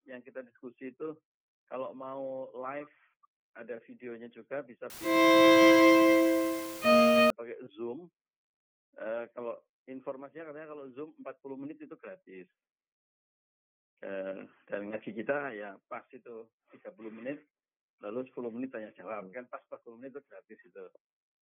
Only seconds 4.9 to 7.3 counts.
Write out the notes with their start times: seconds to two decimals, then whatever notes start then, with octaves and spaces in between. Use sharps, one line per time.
5.05 E4 C5
6.83 A#3 D#5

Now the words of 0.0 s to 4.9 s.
yang kita diskusi itu kalau mau live ada videonya juga bisa